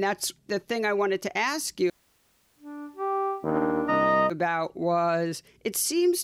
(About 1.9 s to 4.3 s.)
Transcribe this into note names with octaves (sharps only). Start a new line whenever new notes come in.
D4
G4
D#2 D4
C2 D#5 A#5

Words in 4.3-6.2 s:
about was it seems